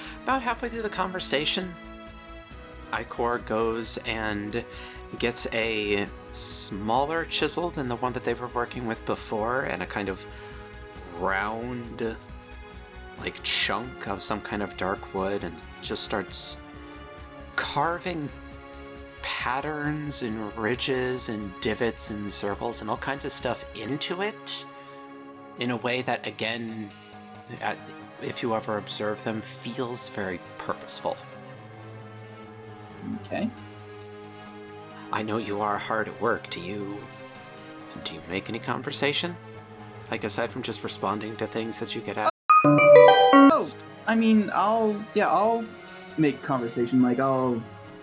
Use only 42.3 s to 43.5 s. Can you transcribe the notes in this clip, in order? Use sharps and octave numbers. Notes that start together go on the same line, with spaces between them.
D#6
D3
D5
B4
G5
C#4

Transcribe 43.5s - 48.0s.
Oh, asked? I mean, I'll yeah, I'll make conversation. Like I'll